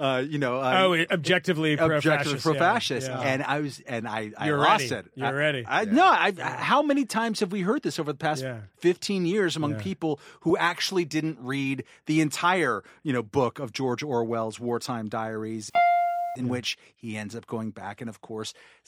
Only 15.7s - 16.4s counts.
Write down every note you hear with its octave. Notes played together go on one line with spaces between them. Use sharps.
F5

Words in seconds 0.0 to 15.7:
uh, you know, uh, Oh, objectively pro-fascist. objectively pro-fascist. Yeah. and I was, and I, I You're lost ready. it. You're I, ready. I, No, I, how many times have we heard this over the past Yeah. 15 years among Yeah. people who actually didn't read the entire, you know, book of George Orwell's wartime diaries,